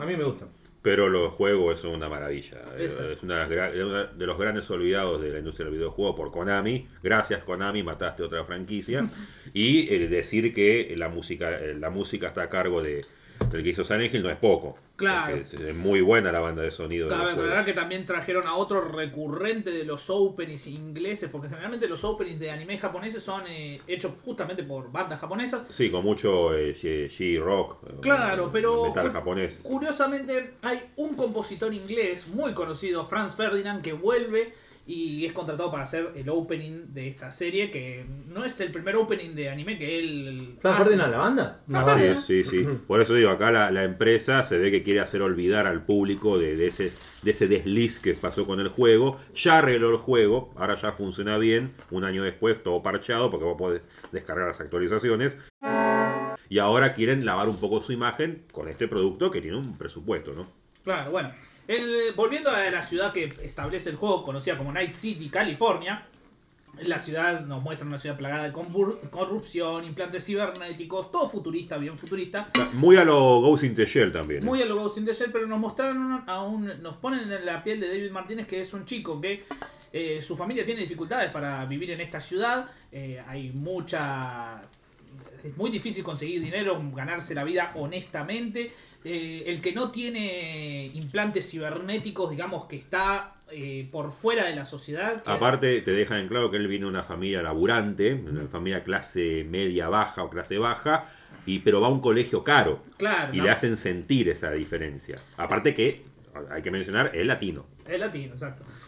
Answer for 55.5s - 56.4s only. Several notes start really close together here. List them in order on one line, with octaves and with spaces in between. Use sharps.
C#4 A3 C3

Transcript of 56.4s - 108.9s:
Y ahora quieren lavar un poco su imagen con este producto que tiene un presupuesto, ¿no? Claro, bueno. El- volviendo a la ciudad que establece el juego, conocida como Night City, California. La ciudad nos muestra una ciudad plagada de corrupción, implantes cibernéticos, todo futurista, bien futurista. Muy a lo Ghost in the Shell también. ¿eh? Muy a lo Ghost in the Shell, pero nos mostraron a un. Nos ponen en la piel de David Martínez, que es un chico que eh, su familia tiene dificultades para vivir en esta ciudad. eh, hay mucha. Es muy difícil conseguir dinero, ganarse la vida honestamente. Eh, el que no tiene implantes cibernéticos, digamos que está eh, por fuera de la sociedad. que- Aparte, te dejan en claro que él viene de una familia laburante, una familia clase media baja o clase baja, y pero va a un colegio caro. Claro, Y ¿no? le hacen sentir esa diferencia. Aparte que, hay que mencionar, es latino. Es latino, exacto.